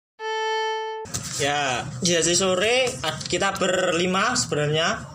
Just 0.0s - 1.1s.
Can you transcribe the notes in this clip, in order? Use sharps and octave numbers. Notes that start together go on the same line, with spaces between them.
A4